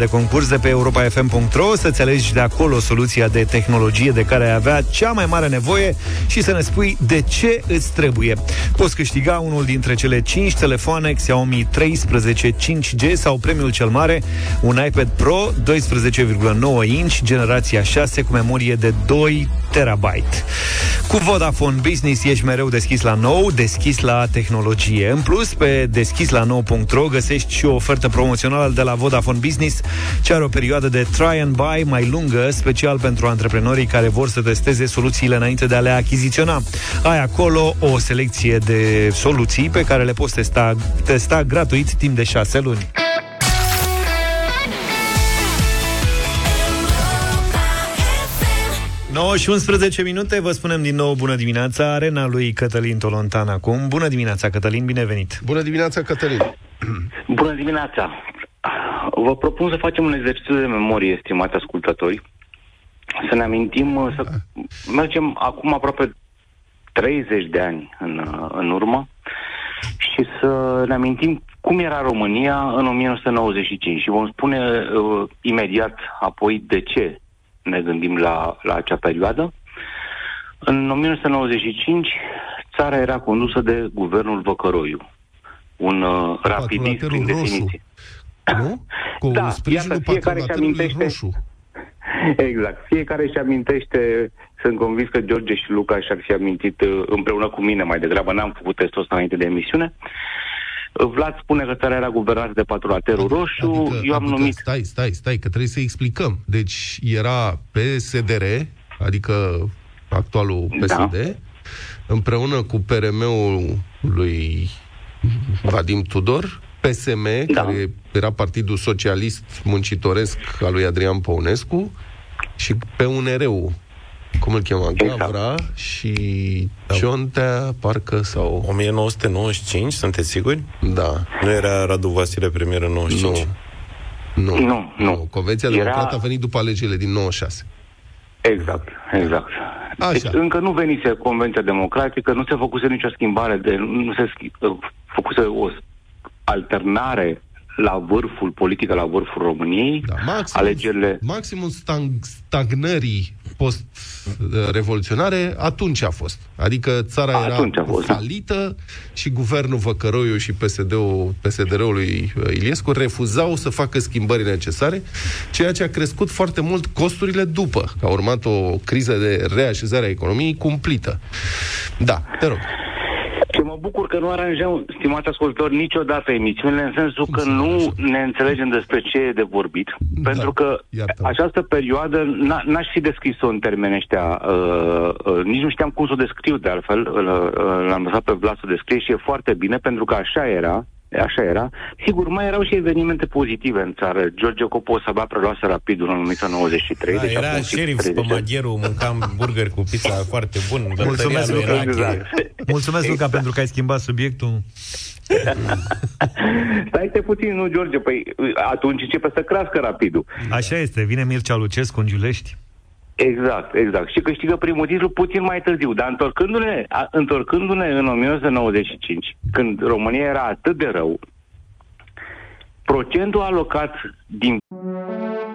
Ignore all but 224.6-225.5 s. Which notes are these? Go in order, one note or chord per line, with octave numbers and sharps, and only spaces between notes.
F#3
A3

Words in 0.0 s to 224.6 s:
concurs de pe europafm.ro, să-ți alegi de acolo soluția de tehnologie de care ai avea cea mai mare nevoie și să ne spui de ce îți trebuie. Poți câștiga unul dintre cele 5 telefoane Xiaomi 13 5G sau premiul cel mare, un iPad Pro 12,9 inch, generația 6 cu memorie de 2 terabyte. Cu Vodafone Business ești mereu deschis la nou, deschis la tehnologie. În plus, pe deschislanou.ro găsești și o ofertă promoțională de la Vodafone Business, ce are o perioadă de try and buy mai lungă, special pentru antreprenorii care vor să testeze soluțiile înainte de a le achiziționa. Ai acolo o selecție de soluții pe care le poți testa, testa gratuit timp de 6 luni. 9 și 11 minute, vă spunem din nou bună dimineața, arena lui Cătălin Tolontan acum. Bună dimineața, Cătălin, bine venit! Bună dimineața, Cătălin! Bună dimineața! Vă propun să facem un exercițiu de memorie, estimați ascultători. Să ne amintim, să mergem acum aproape 30 de ani în, în urmă și să ne amintim cum era România în 1995 și vom spune uh, imediat apoi de ce ne gândim la, la acea perioadă. În 1995, țara era condusă de guvernul Văcăroiu, un uh, rapidist prin definiție. Nu? Cu da, sprijinul iată, fiecare își amintește, roșu. Exact. Fiecare își amintește, sunt convins că George și Luca și-ar fi amintit uh, împreună cu mine mai degrabă, n-am făcut testul ăsta înainte de emisiune. Vlad spune că țara era guvernată de patrulaterul roșu, Adică, eu am adică, numit... Stai, stai, stai, că trebuie să explicăm. Deci era PSDR, adică actualul PSD, da. împreună cu PRM-ul lui Vadim Tudor, PSM, da. care era Partidul Socialist Muncitoresc al lui Adrian Păunescu, și PUNR-ul, cum îl chema, Exact. Gavra și Ciontea, parcă, sau... 1995, sunteți siguri? Da. Nu era Radu Vasile premier în 95? Nu. Nu, nu. nu. Convenția Era- Democrată a venit după alegerile din 96. Exact, exact. Așa. Deci încă nu venise Convenția Democratică, nu se făcuse nicio schimbare, de, nu se schi, uh, făcuse o alternare la vârful politică, la vârful României. Da, maxim, Alegerile Maximul stang, stagnării post-revoluționare atunci a fost. Adică țara era Atunci a fost, da. falită și guvernul Văcăroiu și PSD-ul, PSD-ul lui Iliescu refuzau să facă schimbări necesare, ceea ce a crescut foarte mult costurile după, că a urmat o criză de reașezare a economiei cumplită. Da, te rog. Și mă bucur că nu aranjăm, stimați ascultători, niciodată emisiunile, în sensul că nu ne înțelegem despre ce e de vorbit. Da, pentru că iartă-mă. această perioadă n- n-aș fi descris-o în termeni ăștia, uh, uh, nici nu știam cum să o descriu de altfel, uh, uh, l-am lăsat pe Vlad să o descrie și e foarte bine, pentru că așa era, Așa era. Sigur, mai erau și evenimente pozitive în țară. George Copo s-a preluase rapid în 1993. Da, deci era acum șerif 30 de ani. Spămagherul, mâncam burger cu pizza foarte bun. Mulțumesc, bătăria lui Luca. Rache. Exact. Mulțumesc, Luca, pentru că ai schimbat subiectul. Stai te puțin, nu, George, păi atunci începe să crească rapidul. Așa este, vine Mircea Lucescu în Giulești. Exact, exact. Și câștigă primul titlu puțin mai târziu. Dar întorcându-ne, a, întorcându-ne în 1995, când România era atât de rău, procentul alocat din